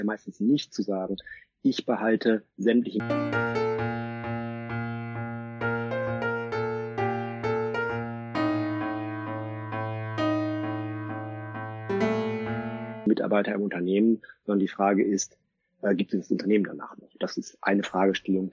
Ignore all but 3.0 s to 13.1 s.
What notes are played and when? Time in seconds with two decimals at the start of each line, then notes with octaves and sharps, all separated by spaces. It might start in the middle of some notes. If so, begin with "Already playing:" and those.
Already playing: A#2
3.10 D4
3.32 A#2 A#4
3.55 A4
3.78 A#2
4.24 A#2
4.69 A#2
5.15 A#2
5.61 A#2 A#4
5.91 C5
6.07 A#2
6.22 A#4
6.52 A#2 A4
6.98 A#2 G4
7.43 A#2 A4
7.74 A#4
7.89 A#2
8.35 A2 D#4
8.81 A2
9.26 A2
9.72 A2
10.18 A2 D#4
10.63 A2
11.09 A2
11.54 A2
11.89 G3
12.00 A#2 A3
12.46 A#2